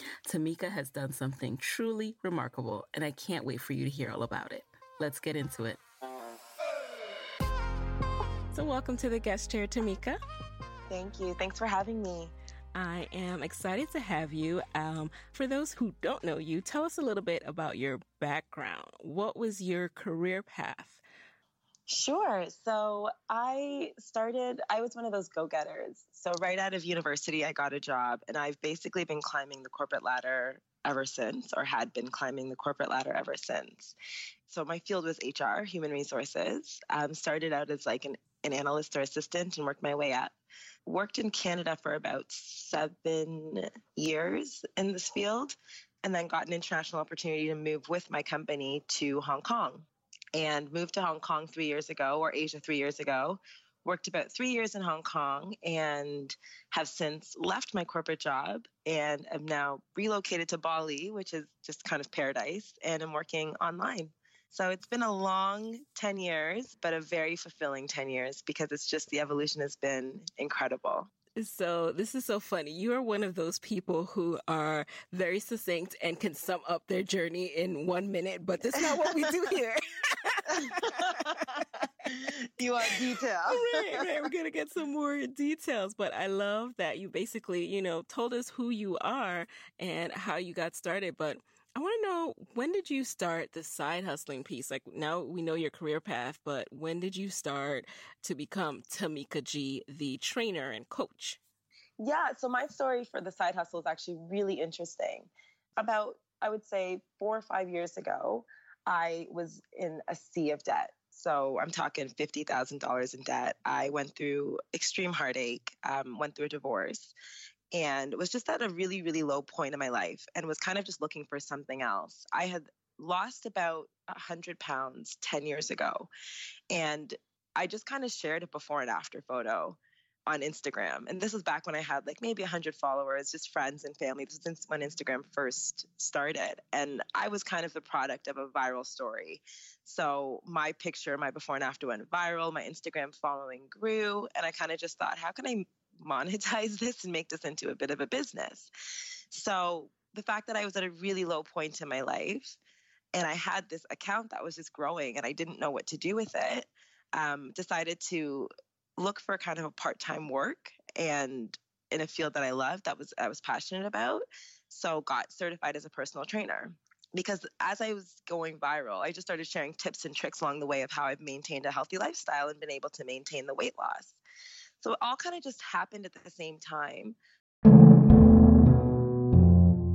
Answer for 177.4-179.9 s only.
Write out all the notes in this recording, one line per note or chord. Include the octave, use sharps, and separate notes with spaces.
C#3 E3 G#3 A3
D#2 B2 A3 B3
B2
F2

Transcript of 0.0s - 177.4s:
Tameika has done something truly remarkable, and I can't wait for you to hear all about it. Let's get into it. So, welcome to the guest chair, Tameika. Thank you. Thanks for having me. I am excited to have you. Um, for those who don't know you, tell us a little bit about your background. What was your career path? Sure. So I started, I was one of those go getters. So right out of university, I got a job, and I've basically been climbing the corporate ladder ever since, or had been climbing the corporate ladder ever since. So my field was HR, human resources. Um, started out as like an, an analyst or assistant and worked my way up worked in Canada for about seven years in this field, and then got an international opportunity to move with my company to Hong Kong. And moved to Hong Kong three years ago, or Asia three years ago, worked about three years in Hong Kong and have since left my corporate job and am now relocated to Bali, which is just kind of paradise, and I'm working online. So it's been a long 10 years, but a very fulfilling 10 years because it's just the evolution has been incredible. So this is so funny. You are one of those people who are very succinct and can sum up their journey in one minute, but that's not what we do here. you want details. right, right. We're gonna get some more details, but I love that you basically, you know, told us who you are and how you got started. But I want to know when did you start the side hustling piece? Like now we know your career path, but when did you start to become Tameika G, the trainer and coach? Yeah, so my story for the side hustle is actually really interesting. About, I would say, four or five years ago, I was in a sea of debt. So I'm talking $50,000 in debt. I went through extreme heartache, um, went through a divorce, and was just at a really, really low point in my life and was kind of just looking for something else. I had lost about 100 pounds 10 years ago. And I just kind of shared a before and after photo on Instagram. And this was back when I had like maybe 100 followers, just friends and family. This was when Instagram first started. And I was kind of the product of a viral story. So my picture, my before and after went viral. My Instagram following grew. And I kind of just thought, how can I monetize this and make this into a bit of a business? So the fact that I was at a really low point in my life and I had this account that was just growing and I didn't know what to do with it, um, decided to look for kind of a part-time work and in a field that I loved that was I was passionate about. So got certified as a personal trainer. Because as I was going viral, I just started sharing tips and tricks along the way of how I've maintained a healthy lifestyle and been able to maintain the weight loss. So it all kind of just happened at the same time.